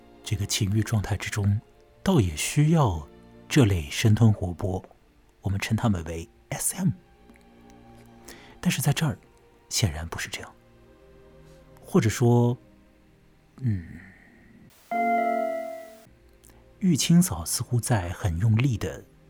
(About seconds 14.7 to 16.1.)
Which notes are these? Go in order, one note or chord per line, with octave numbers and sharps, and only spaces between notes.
A#3 C#4 F4 A4 F5
E5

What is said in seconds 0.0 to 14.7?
这个情欲状态之中，倒也需要这类生吞活剥，我们称他们为 S.M。但是在这儿，显然不是这样，或者说，嗯，